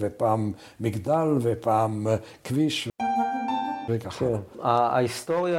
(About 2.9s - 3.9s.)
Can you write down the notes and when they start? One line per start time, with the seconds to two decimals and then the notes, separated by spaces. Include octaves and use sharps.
2.99 A#3 G5
3.16 A#3
3.32 C4
3.48 C4 A5
3.65 D4